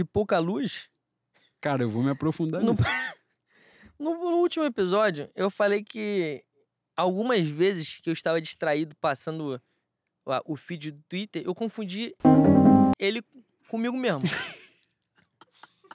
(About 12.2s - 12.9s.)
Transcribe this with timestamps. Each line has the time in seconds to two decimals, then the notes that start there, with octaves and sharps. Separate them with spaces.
12.25 D#3 C4
12.34 C#4
12.44 G2 C#4
12.55 C4
12.65 G#2 C4